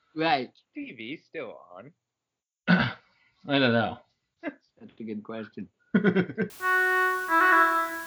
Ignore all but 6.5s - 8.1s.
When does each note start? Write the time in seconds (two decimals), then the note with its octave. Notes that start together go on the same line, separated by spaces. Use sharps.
6.63 F#4
7.30 E4
7.40 F#4
7.52 E4